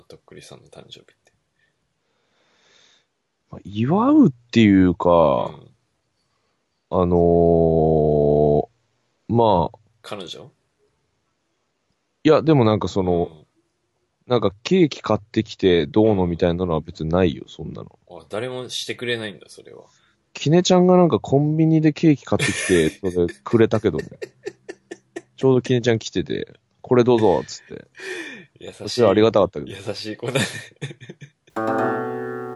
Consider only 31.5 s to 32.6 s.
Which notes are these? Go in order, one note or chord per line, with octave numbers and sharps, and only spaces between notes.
A2
C3
B2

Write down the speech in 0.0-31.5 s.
どっくりさんの誕生日って。まあ祝うっていうか、うん。あのー、まあ、彼女？いや、でもなんかその、うんなんかケーキ買ってきてどうのみたいなのは別にないよ、そんなの。あ、誰もしてくれないんだ、それは。キネちゃんがなんかコンビニでケーキ買ってきて、 それくれたけどね。ちょうどキネちゃん来てて、これどうぞ、つって。優しい。私はありがたかったけど、優しい子だね。